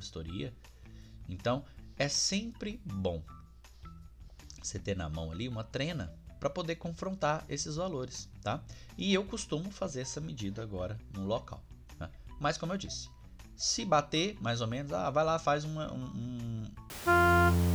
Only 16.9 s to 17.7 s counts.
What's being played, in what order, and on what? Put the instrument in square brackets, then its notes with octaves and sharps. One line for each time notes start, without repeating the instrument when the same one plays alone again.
[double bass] F2 [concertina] F4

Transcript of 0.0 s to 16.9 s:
vistoria. Então é sempre bom você ter na mão ali uma trena para poder confrontar esses valores, tá? E eu costumo fazer essa medida agora no local. Né? Mas como eu disse, se bater mais ou menos, ah, vai lá faz uma, um,